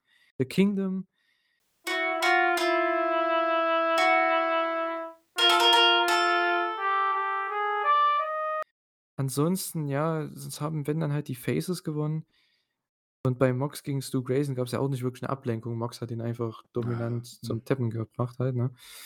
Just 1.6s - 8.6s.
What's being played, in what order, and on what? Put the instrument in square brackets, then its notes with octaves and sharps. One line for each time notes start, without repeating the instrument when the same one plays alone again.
[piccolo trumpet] E4 [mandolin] F#4
[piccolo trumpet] F4 [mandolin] F#4
[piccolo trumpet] E4 [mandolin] F4
[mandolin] F#4
[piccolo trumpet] F4 [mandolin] A#4
[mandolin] A4
A#4
[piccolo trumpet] F4 [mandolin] A#4
[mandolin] A4
[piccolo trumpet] G4
G4
G#4
D5
D#5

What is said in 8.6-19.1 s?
Ansonsten, ja, sonst haben, wenn, dann halt die Faces gewonnen. Und bei Mox gegen Stu Grayson gab's ja auch nicht wirklich 'ne Ablenkung. Mox hat ihn einfach dominant Ah, zum mhm. Tappen gebracht halt, ne?